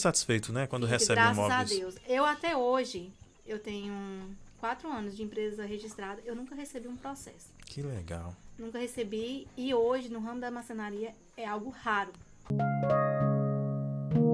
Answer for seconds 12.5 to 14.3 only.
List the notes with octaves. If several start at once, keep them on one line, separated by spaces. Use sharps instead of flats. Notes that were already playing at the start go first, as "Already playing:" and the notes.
Already playing: C#3 G#3
F5
C#5
D#5
C#3 G#3
D#3 A#3